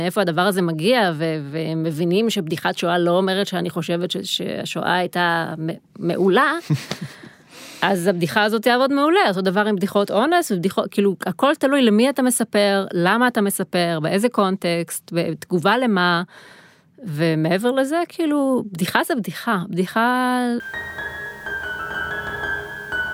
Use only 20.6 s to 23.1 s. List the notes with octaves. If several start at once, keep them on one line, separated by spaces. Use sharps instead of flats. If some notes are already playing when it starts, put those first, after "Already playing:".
Already playing: G6
A#6
G#6
G6
F#6
E6
G6
F#6
G#6
G#6
G6
F#6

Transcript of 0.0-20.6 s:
מאיפה הדבר הזה מגיע, והם מבינים שבדיחת שואה לא אומרת שאני חושבת שהשואה הייתה מעולה, אז הבדיחה הזאת תעבוד מעולה, אותו דבר עם בדיחות אונס ובדיחות, כאילו הכל תלוי למי אתה מספר, למה אתה מספר, באיזה קונטקסט, בתגובה למה, ומעבר לזה כאילו בדיחה זה בדיחה, בדיחה